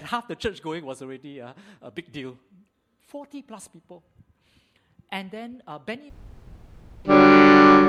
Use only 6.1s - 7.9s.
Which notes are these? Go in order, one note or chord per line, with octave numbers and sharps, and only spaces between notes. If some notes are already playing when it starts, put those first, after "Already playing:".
D3 F#3 G3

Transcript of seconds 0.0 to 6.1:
half the church going was already a, a big deal. 40 plus people. And then uh, Benny